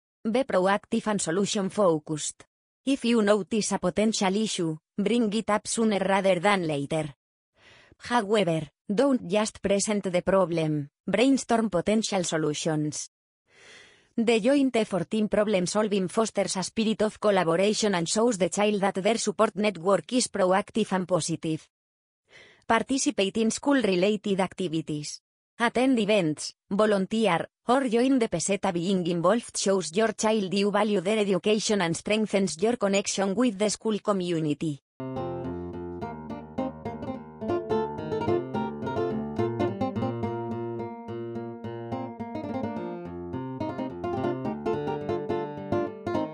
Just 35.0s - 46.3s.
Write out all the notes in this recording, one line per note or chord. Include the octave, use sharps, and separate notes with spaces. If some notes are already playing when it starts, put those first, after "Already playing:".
Already playing: C3
F2 C4
F2
F2
D#2 A#3
D#2 A#3 D4
D#2 C4 D#4
D#2 A#3
D4
C4
D#2
A3
D4 F4
D2 F4 A4
D#3
A4
A#4
C3 F4 A4
D2 G4 A#4
C3 A#4
F4 A4
D2
A#2 F4 A4
D4 F4
G3
C4
A#2
C4
A#2 A#3
A#2
A#3
A#2
A#3
A#2
A#3 C4
A#3
D#4
D4
A#3
C4
A#3 D4
F3
F2
C3
C3 D#4
F4
C4 D#4
F2
F4
C3 G4
D4 F4
D2 D#4 G4
F4 A4
D3
G4 A#4
G3
F4 A4
D3 F4 A4
G3
D4 F4
G3
F4
D#3 C4 D#4